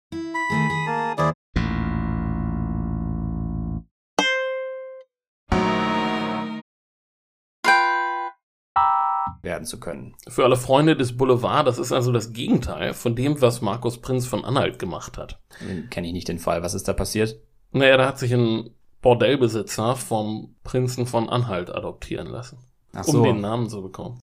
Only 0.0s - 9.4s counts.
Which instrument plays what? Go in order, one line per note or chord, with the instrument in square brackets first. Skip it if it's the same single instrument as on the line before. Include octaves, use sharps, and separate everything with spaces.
[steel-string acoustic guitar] E4
[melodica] B5
[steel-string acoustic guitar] D#3 A3 G#4
G#4
[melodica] A#3 A5
[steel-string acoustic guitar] D#2 C5 [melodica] E4 G#4 D5
[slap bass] A1 D#2 A#2
[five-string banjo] C5
[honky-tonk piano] A#1 F#3 [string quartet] D#3 D#4 A#4 [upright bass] A3
[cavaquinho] F4 B4 G5
[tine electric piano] G5 A#5 B5 D6 E6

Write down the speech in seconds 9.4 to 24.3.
werden zu können. Für alle Freunde des Boulevard, das ist also das Gegenteil von dem, was Markus Prinz von Anhalt gemacht hat. Kenne ich nicht den Fall. Was ist da passiert? Naja, da hat sich ein Bordellbesitzer vom Prinzen von Anhalt adoptieren lassen. Ach so. Um den Namen zu bekommen.